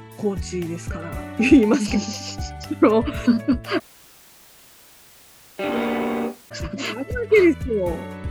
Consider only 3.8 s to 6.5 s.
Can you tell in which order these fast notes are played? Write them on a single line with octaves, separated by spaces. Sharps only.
G3 D3 B2 A#3 B3